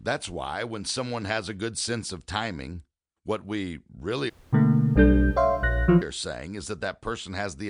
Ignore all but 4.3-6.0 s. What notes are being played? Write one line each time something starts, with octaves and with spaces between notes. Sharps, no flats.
B2 D3 A3 A#3
B1 G3 D4 A4 G6
C#5 E5 F5 C6
A#1 F#6 A#6
E3 F3 F4